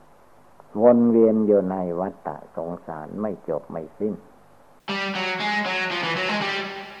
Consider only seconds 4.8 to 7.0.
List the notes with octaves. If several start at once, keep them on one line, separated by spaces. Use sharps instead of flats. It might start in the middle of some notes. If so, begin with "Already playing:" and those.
G3
F#3
G#3
F#3
F3
E3
F#3
G#3
G3